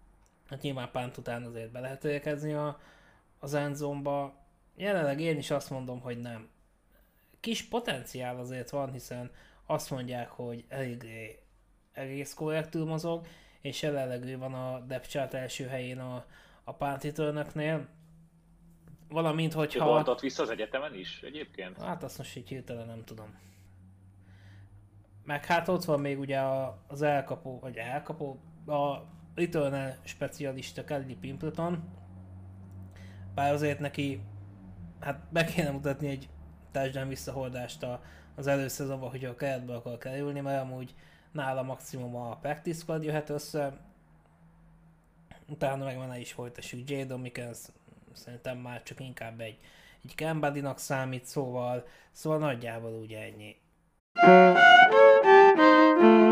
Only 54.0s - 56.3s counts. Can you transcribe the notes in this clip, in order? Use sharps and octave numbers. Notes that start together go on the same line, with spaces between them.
F#3 F5
F5 F#5
A4 C#5
G4 A5
D#4 C5
A3 F4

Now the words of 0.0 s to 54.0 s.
hát nyilván pánt után azért be lehet érkezni a, az endzomba. Jelenleg én is azt mondom, hogy nem. Kis potenciál azért van, hiszen azt mondják, hogy elég, egész korrektül mozog, és jelenleg ő van a depth chart első helyén a, a pántitőnöknél. Valamint, hogyha... Volt ott vissza az egyetemen is egyébként? Hát azt most így hirtelen nem tudom. Meg hát ott van még ugye az elkapó, vagy elkapó, a return specialista Kelly Pimpleton, bár azért neki hát be kéne mutatni egy touchdown visszahordást az előszezonban, hogy a keretbe akar kerülni, mert amúgy nála maximum a practice squad jöhet össze, utána meg van is folytassuk Jadon Mickens, szerintem már csak inkább egy, egy Kembadinak számít, szóval, szóval nagyjából ugye ennyi.